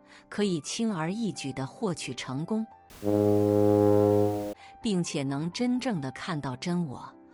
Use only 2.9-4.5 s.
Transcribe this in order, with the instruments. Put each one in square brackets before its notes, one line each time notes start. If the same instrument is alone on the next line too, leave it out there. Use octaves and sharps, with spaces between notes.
[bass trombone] G#2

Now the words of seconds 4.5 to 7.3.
并且能真正的看到真我，